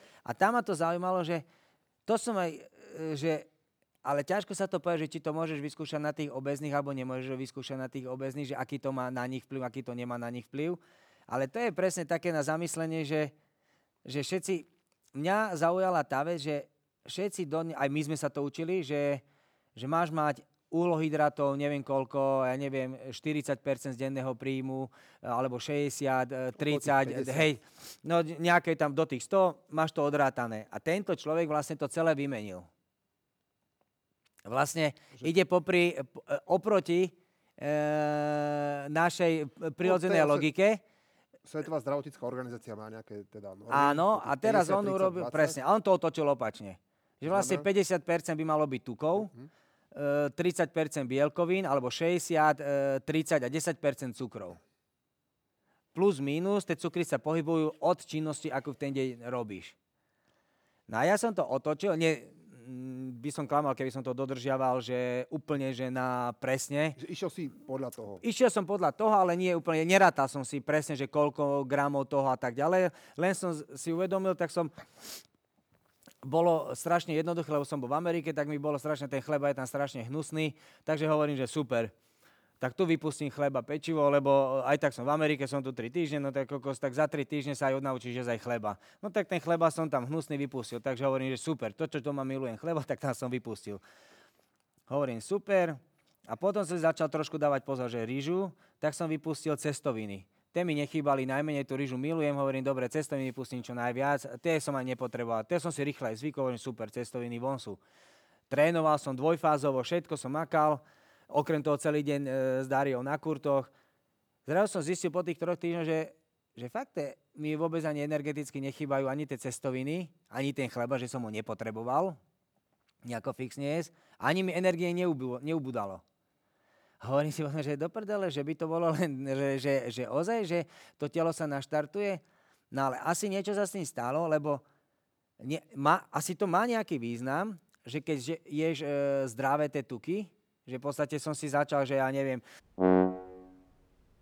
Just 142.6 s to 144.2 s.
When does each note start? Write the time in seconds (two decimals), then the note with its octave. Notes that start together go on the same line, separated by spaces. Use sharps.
142.80 F#2